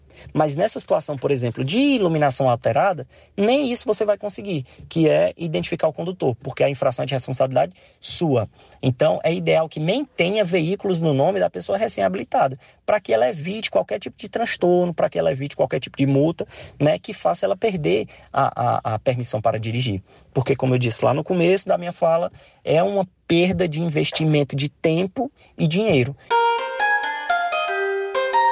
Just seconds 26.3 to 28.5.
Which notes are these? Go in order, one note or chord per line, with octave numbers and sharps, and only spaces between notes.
A#4
C5
G#5
D4
F5
D#5
G4
C5
A#5